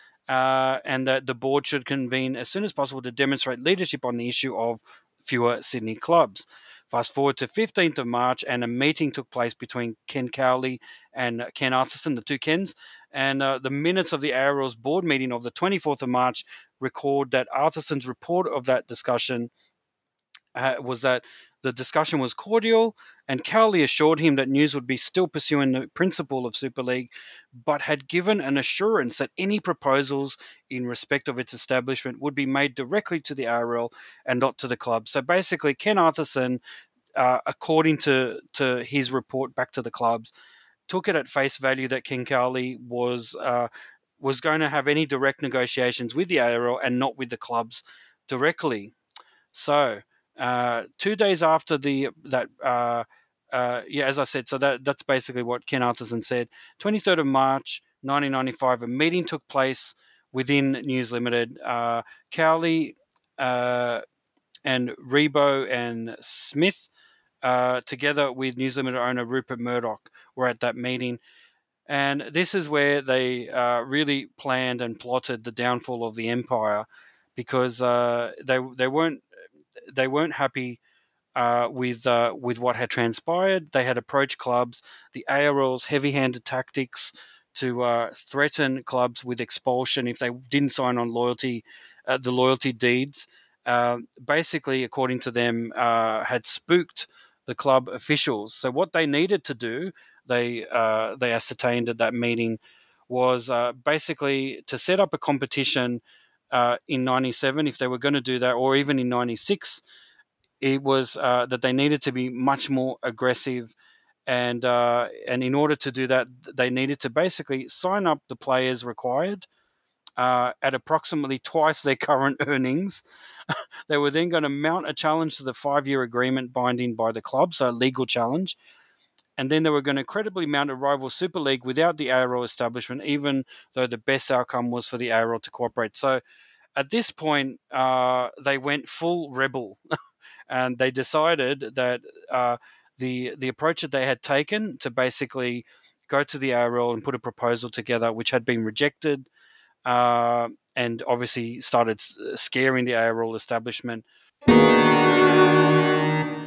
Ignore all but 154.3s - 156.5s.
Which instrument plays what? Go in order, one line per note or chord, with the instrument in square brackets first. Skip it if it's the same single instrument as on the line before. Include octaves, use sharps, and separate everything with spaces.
[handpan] A#3 B3 G#4 [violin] D4 [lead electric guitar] D#4 A#4 [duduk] F#4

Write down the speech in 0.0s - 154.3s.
Uh, and that the board should convene as soon as possible to demonstrate leadership on the issue of fewer Sydney clubs. Fast forward to 15th of March, and a meeting took place between Ken Cowley and Ken Arthurson, the two Kens. And uh, the minutes of the ARL's board meeting of the 24th of March record that Arthurson's report of that discussion was that the discussion was cordial, and Cowley assured him that News would be still pursuing the principle of Super League, but had given an assurance that any proposals in respect of its establishment would be made directly to the ARL and not to the club. So basically, Ken Arthurson uh, according to to his report back to the clubs, took it at face value that Ken Cowley was uh, was going to have any direct negotiations with the ARL and not with the clubs directly. So uh, two days after the that uh, uh, yeah, as I said, so that that's basically what Ken Arthurson said. Twenty third of March, nineteen ninety five, a meeting took place within News Limited. Uh, Cowley uh, and Ribot and Smith. Uh, together with News Limited owner Rupert Murdoch, were at that meeting. And this is where they really planned and plotted the downfall of the empire, because uh, they they weren't they weren't happy uh, with uh, with what had transpired. They had approached clubs. The ARL's heavy-handed tactics to uh, threaten clubs with expulsion if they didn't sign on loyalty uh, the loyalty deeds. basically, according to them, had spooked the club officials. So what they needed to do they uh, they ascertained at that meeting was uh, basically to set up a competition uh, in 97 if they were going to do that or even in 96 it was uh, that they needed to be much more aggressive and uh, and in order to do that they needed to basically sign up the players required uh, at approximately twice their current earnings. They were then going to mount a challenge to the five-year agreement binding by the club so a legal challenge and then they were going to credibly mount a rival Super League without the ARL establishment, even though the best outcome was for the ARL to cooperate. So at this point, uh, they went full rebel, and they decided that uh, the the approach that they had taken to basically go to the ARL and put a proposal together, which had been rejected, uh, and obviously started scaring the ARL establishment,